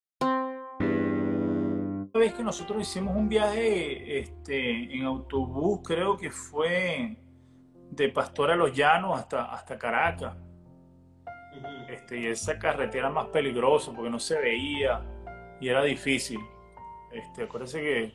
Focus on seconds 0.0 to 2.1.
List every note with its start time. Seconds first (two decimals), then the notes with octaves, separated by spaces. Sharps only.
0.21 C4
0.80 E2 G2